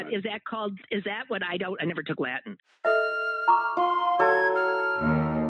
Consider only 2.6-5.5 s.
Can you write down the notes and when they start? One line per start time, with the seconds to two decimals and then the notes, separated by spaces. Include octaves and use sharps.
2.85 A4 D#5 E5 F6
3.48 A#5 C#6 D6
3.77 F4 C6
4.19 F#3 A4 G#6
4.55 F6
5.01 D#2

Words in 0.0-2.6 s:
uh, Is that called? Is that what I don't? I never took Latin.